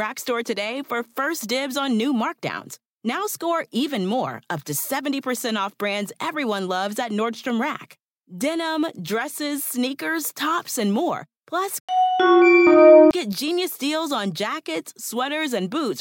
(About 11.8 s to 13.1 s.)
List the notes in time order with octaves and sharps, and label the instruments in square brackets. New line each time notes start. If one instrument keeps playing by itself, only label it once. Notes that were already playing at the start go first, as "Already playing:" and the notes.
[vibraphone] F#5
[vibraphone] F4 [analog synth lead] F#4
[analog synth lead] D7
D#4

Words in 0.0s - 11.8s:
Rack store today for first dibs on new markdowns. Now score even more, up to 70% off brands everyone loves at Nordstrom Rack. Denim, dresses, sneakers, tops, and more. Plus,